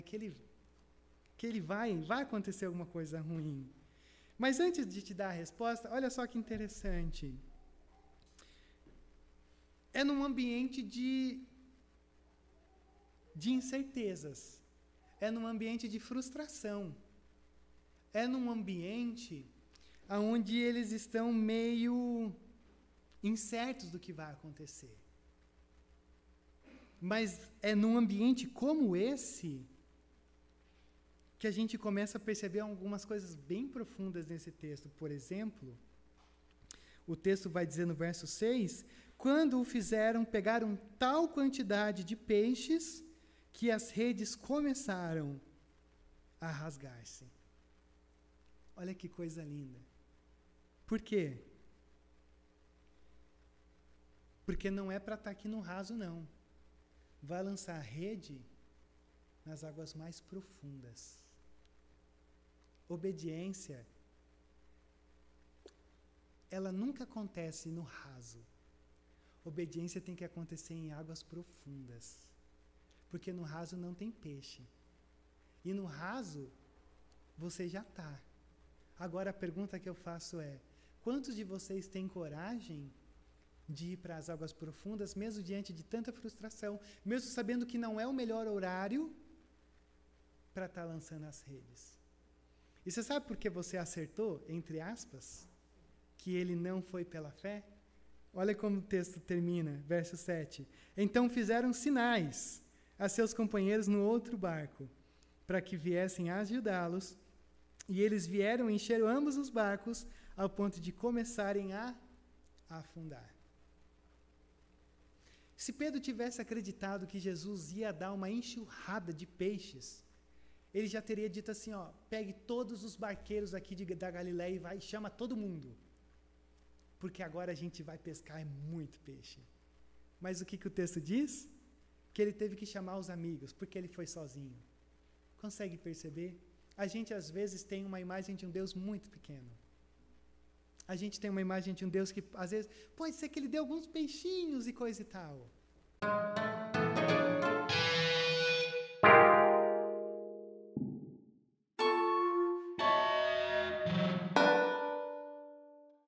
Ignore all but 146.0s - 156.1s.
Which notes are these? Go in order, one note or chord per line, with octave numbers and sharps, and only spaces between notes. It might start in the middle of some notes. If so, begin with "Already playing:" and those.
G#3
A3
E3 B3 A4
A2 D#4 G#4 C#5
D4 G#4 C#5 D5
F4 A4
B4 G#5
G#3 F4 G4 A#4
F4 A4 C#6
F#4 C#5 D#5 E5 A5
E3 F#3
D4 A#4 B4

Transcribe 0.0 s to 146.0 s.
Que ele, que ele vai, vai acontecer alguma coisa ruim. Mas antes de te dar a resposta, olha só que interessante. É num ambiente de, de incertezas. É num ambiente de frustração é num ambiente onde eles estão meio incertos do que vai acontecer. Mas é num ambiente como esse que a gente começa a perceber algumas coisas bem profundas nesse texto. Por exemplo, o texto vai dizer no verso 6: Quando o fizeram, pegaram tal quantidade de peixes que as redes começaram a rasgar-se. Olha que coisa linda. Por quê? Porque não é para estar tá aqui no raso, não. Vai lançar a rede nas águas mais profundas. Obediência, ela nunca acontece no raso. Obediência tem que acontecer em águas profundas. Porque no raso não tem peixe. E no raso, você já está. Agora a pergunta que eu faço é: quantos de vocês têm coragem de ir para as águas profundas, mesmo diante de tanta frustração, mesmo sabendo que não é o melhor horário para estar tá lançando as redes? E você sabe por que você acertou, entre aspas, que ele não foi pela fé? Olha como o texto termina, verso 7. Então fizeram sinais a seus companheiros no outro barco, para que viessem ajudá-los e eles vieram e encheram ambos os barcos ao ponto de começarem a afundar. Se Pedro tivesse acreditado que Jesus ia dar uma enxurrada de peixes, ele já teria dito assim: ó, pegue todos os barqueiros aqui de, da Galiléia e vai chama todo mundo. porque agora a gente vai pescar muito peixe. Mas o que, que o texto diz? Que ele teve que chamar os amigos, porque ele foi sozinho. Consegue perceber? A gente às vezes tem uma imagem de um Deus muito pequeno. A gente tem uma imagem de um Deus que às vezes pode ser que ele dê alguns peixinhos e coisa e tal.